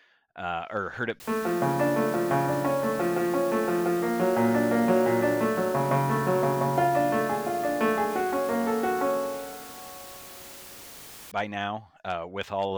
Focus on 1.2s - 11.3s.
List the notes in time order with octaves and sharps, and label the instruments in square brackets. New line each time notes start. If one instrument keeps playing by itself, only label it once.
[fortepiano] A3
F3
C#3
D4
A3
F3
C#3
D4
C#4
A3
F3
F3
C#4
A3
F3
F3
A#3
F#3
A#2
D4
A#3
F#3
A#2
D4
A3
F#3
C#3
C#3
A3
F#3
C#3
C#3
F4
D4
A3
G#4
F4
D4
A3
G#4
F#4
C#4
A#3
A4
F#4
C#4